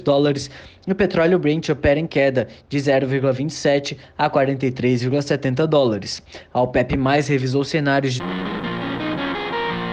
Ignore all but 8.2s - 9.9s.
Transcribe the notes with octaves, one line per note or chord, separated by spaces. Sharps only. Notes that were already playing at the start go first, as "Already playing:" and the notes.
Already playing: F#2 F3
F#3
G#3
A#2 F3 A#3
C#4
D#4
F2 F3 C#4
G#4
A#4
A#2 F3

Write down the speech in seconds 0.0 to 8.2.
dólares e o petróleo Brent opera em queda de 0,27 a 43,70 dólares. A OPEP mais revisou cenários de